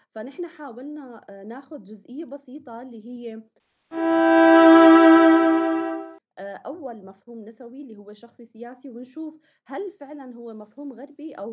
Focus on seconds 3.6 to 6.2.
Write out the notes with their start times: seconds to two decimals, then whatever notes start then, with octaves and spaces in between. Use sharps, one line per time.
3.95 E4 G4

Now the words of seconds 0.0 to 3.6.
فنحن حاولنا ناخذ جزئية بسيطة اللي هي